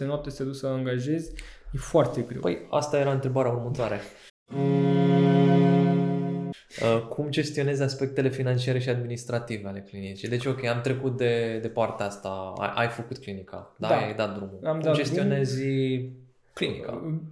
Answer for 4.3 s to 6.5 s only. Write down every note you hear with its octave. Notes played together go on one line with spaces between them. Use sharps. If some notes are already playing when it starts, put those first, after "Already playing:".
C#3 F3